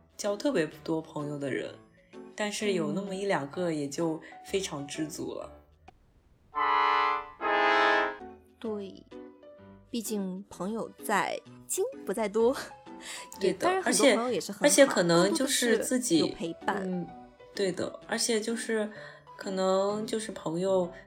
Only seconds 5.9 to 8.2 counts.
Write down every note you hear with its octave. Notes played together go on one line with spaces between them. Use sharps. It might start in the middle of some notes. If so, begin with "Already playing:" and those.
D4 G#4 A4 F#5 B5 C6
G#3 C4 D#4 E4 G#4 A4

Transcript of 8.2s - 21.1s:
对，毕竟朋友在精不在多。对的，当然很多朋友也是很好，而且可能就是自己有陪伴。嗯，对的，而且就是可能就是朋友，